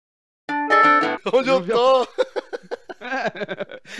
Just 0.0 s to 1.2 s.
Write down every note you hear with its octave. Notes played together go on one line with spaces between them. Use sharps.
D4
G#4 A4 D5 D#5
C4 D4
A2 B3 E4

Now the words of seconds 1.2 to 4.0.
Onde eu via- tô? é